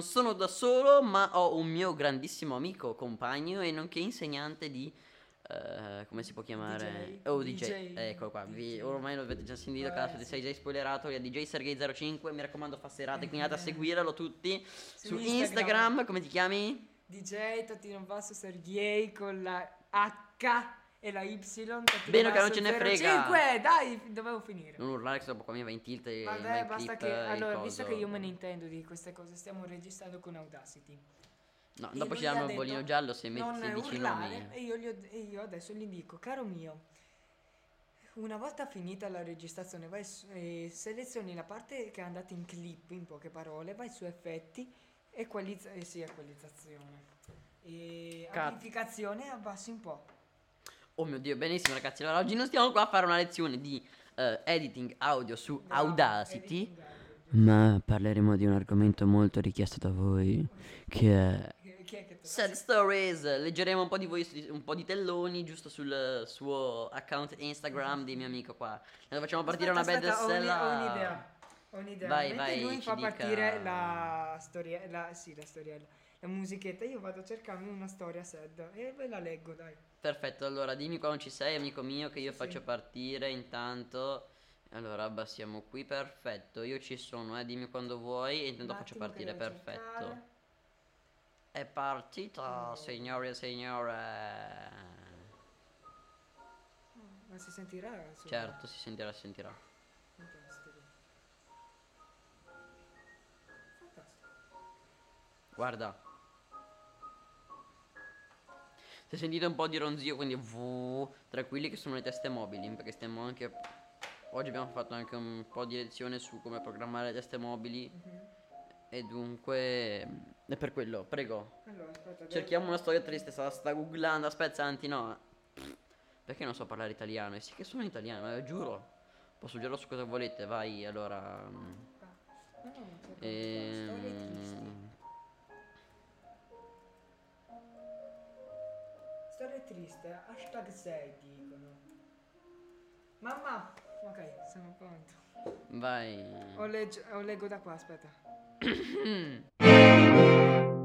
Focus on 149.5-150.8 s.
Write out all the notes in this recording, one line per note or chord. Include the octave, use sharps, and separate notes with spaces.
A2 F3 C4 D#4 A4
C3 F3 C4 A#4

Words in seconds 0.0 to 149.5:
sono da solo, ma ho un mio grandissimo amico, compagno e nonché insegnante di... eh, come si può chiamare? DJ. Oh, DJ. DJ. Ecco qua, vi- ormai lo avete già sentito, Eh, cazzo, ti sei già spoilerato. È DJ Sergei05, mi raccomando, fa serate, quindi andate a Eh. seguirlo tutti su Instagram. Instagram. Come ti chiami? DJ Totino Basso Sergei con la H e la Y. Bene, che non ce ne frega. 05, dai, dovevo finire. Non urlare che dopo qua mi va in tilt e Vabbè, basta clip, che... Allora, coso. visto che io me ne intendo di queste cose, stiamo registrando con Audacity. No, E dopo ci danno il detto, bollino giallo se metti se dici nomi. E io, gli ho- e io adesso gli dico, caro mio, una volta finita la registrazione, vai su, eh, selezioni la parte che è andata in clip, in poche parole, vai su effetti, equalizza, eh sì, equalizzazione. E Cat- amplificazione e abbassi un po'. Oh mio dio, benissimo ragazzi. Allora, oggi non stiamo qua a fare una lezione di eh, editing audio su Bravo, Audacity. Ma parleremo di un argomento molto richiesto da voi, che è Sad Stories. Leggeremo un po' di voi, un po' di telloni giusto sul suo account Instagram di mio amico qua. Adesso facciamo partire Aspetta, una bella aspetta, ho un- stella. Ho un'idea. Ho un'idea. Vai, Mentre vai, lui fa dica. partire la storia, la, sì, la storiella, la musichetta, io vado a cercarmi una storia sad e ve la leggo, dai. Perfetto, allora dimmi quando ci sei, amico mio, che io Sì, faccio sì. partire intanto. Allora abbassiamo qui, perfetto. Io ci sono, eh, dimmi quando vuoi e intanto faccio partire, perfetto. cercare. È partita, signori e signore. Ma si sentirà? insomma? Certo, si sentirà, si sentirà. Fantastico. Fantastico. Guarda. Se sentite un po' di ronzio, quindi v tranquilli che sono le teste mobili, perché stiamo anche oggi abbiamo fatto anche un po' di lezione su come programmare le teste mobili Mhm. e dunque è per quello, prego. Allora, aspetta. Cerchiamo una storia triste, sta, sta googlando, aspetta, Santi, no. Perché non so parlare italiano? E sì che sono italiano, eh, giuro. Posso giurare su cosa volete, vai, allora. mm, Ah, no, cerco Triste, hashtag 6 dicono. Mamma! Ok, sono pronto. Vai. O, legge- o leggo da qua, aspetta.